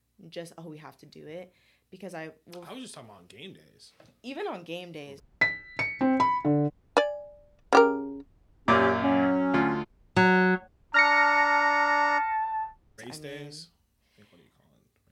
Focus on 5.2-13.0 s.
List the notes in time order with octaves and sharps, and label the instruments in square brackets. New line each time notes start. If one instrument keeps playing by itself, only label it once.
[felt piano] B6
C#7
C4
B5
D3
[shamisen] D5 G#5
C#3 G4 A#4
[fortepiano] F#2 A#2 D6 [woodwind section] C#4 G4
[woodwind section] F#3 C#4
[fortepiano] D2 F4
[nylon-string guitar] F#3
[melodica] D4 A#5 [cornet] A5 [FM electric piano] F6 A#6 C#7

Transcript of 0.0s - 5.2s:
just oh we have to do it because I will I was just talking about on game days, even on game days,